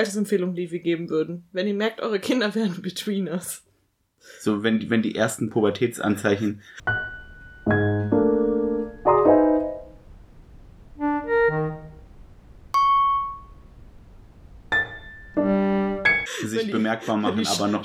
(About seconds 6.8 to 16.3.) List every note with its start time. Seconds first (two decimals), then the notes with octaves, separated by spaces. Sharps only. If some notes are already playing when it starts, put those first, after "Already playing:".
6.87 F#6
7.66 G#2 G#6
8.12 A3 A#3 D4
9.05 F#4 G#4 D5 A#5 C6 D#6
9.25 D#4 B4 C5 E5 G#5
10.98 D4
11.26 A#4
11.50 D#3
12.74 C#6
14.72 A6
15.37 G3 D4
16.05 G#6 C#7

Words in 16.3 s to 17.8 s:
sich die- bemerkbar machen, aber noch